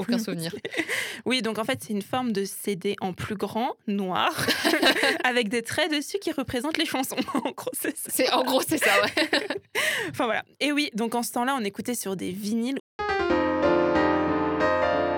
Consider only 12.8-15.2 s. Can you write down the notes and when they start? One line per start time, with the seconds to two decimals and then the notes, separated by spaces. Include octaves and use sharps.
12.99 G#4
13.09 G4
13.19 F4
13.30 F2 C4 D#4
13.62 D3 F3 D4 F4
13.95 F2 D#4 G4
14.28 D3 F3
14.60 F2 C5 D#5
14.82 D5 F5
14.93 D3 F3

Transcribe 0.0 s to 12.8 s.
aucun souvenir. Oui, donc en fait, c'est une forme de CD en plus grand, noir, avec des traits dessus qui représentent les chansons. En gros, c'est ça. C'est en gros, c'est ça, ouais. Enfin voilà. Et oui, donc en ce temps-là, on écoutait sur des vinyles